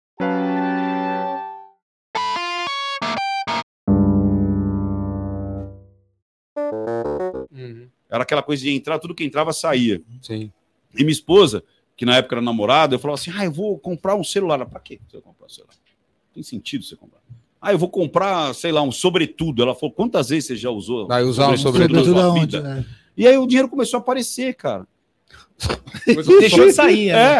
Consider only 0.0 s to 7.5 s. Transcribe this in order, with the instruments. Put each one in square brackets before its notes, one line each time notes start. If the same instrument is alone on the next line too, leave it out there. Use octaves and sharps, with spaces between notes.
[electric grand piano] F#3 B4 F5 [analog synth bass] C#4 [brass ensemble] G4 G5 A5
[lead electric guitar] A4 B5
F4
C#5
A3 A#3
G5
A2 A#3
[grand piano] C#2 G2
[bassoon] D4
A2
A#2
D2
F#3
C2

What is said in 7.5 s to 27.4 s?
Uhum, Era aquela coisa de entrar, tudo que entrava saía. Sim. E minha esposa, que na época era namorada, eu falava assim: ah, eu vou comprar um celular. Pra quê você comprar um celular? Tem sentido você comprar. Ah, eu vou comprar, sei lá, um sobretudo. Ela falou: quantas vezes você já usou? Vai usar um sobretudo na Sobretudo sua aonde? vida? É. E aí o dinheiro começou a aparecer, cara. Deixou de sair, né?